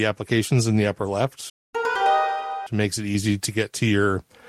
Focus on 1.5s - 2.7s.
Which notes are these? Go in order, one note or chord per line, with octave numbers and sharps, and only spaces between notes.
A#4
B4
G4
D#5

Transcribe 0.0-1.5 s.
the applications in the upper left.